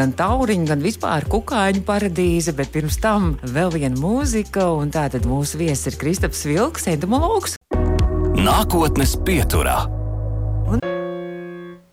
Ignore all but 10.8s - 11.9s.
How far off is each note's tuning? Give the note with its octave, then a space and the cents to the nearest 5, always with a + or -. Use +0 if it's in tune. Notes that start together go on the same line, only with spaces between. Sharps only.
F3 +0 C#5 +0